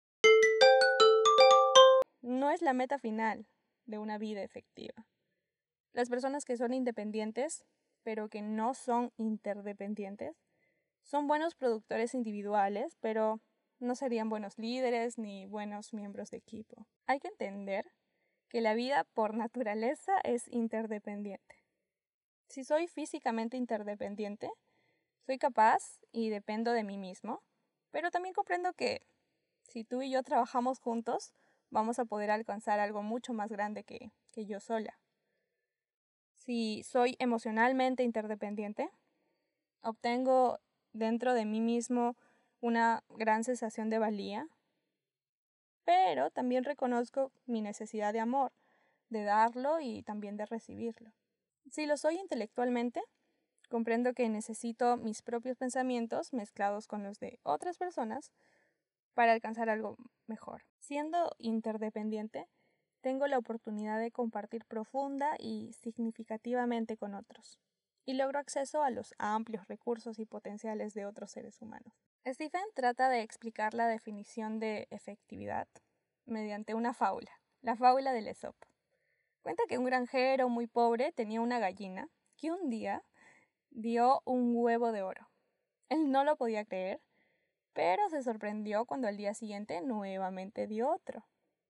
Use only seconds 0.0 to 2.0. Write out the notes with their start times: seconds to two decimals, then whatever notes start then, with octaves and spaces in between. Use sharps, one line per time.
0.24 A4 C7
0.43 B6
0.61 C5 G5 G6
0.81 F#6
1.00 A4 E6
1.25 D6
1.38 C5 G5
1.51 D6
1.75 C5 C6